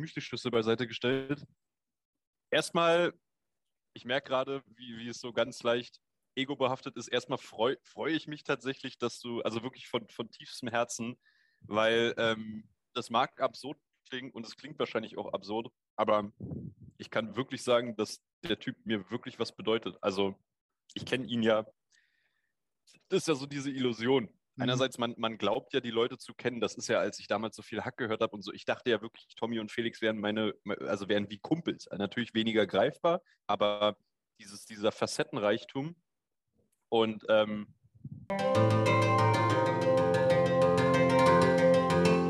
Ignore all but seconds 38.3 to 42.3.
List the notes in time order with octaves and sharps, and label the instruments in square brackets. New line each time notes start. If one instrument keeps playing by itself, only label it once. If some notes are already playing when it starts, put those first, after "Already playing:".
Already playing: [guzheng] G3
C4
A2
A2
G3 C5
C4 C5
A2 A#4
A2 F4
C3 D#4
F3
C4
F2
C3
F3
C4
F2
C3 F4
F3 C5
C4 A#4
F4
F2 G4
C3 G4
F3
C4
F2
A3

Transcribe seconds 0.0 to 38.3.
Müslischüsse beiseite gestellt. Erstmal, ich merke gerade, wie, wie es so ganz leicht ego-behaftet ist, erstmal freue freu ich mich tatsächlich, dass du, also wirklich von, von tiefstem Herzen, weil ähm, das mag absurd klingen und es klingt wahrscheinlich auch absurd, aber ich kann wirklich sagen, dass der Typ mir wirklich was bedeutet. Also ich kenne ihn ja, das ist ja so diese Illusion. Mhm. Einerseits, man, man glaubt ja, die Leute zu kennen. Das ist ja, als ich damals so viel Hack gehört habe und so, ich dachte ja wirklich, Tommy und Felix wären meine, also wären wie Kumpels. Natürlich weniger greifbar, aber dieses, dieser Facettenreichtum, und ähm,